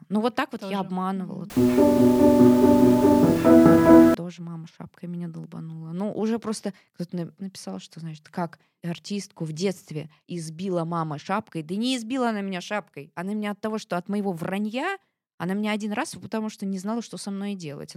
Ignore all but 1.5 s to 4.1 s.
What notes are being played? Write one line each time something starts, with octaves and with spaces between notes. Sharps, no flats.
B2
G3 D4
B2
G3 D4
B2
G3 D4
B2
G3 D4
E3
B3 E4
E3
B3 E4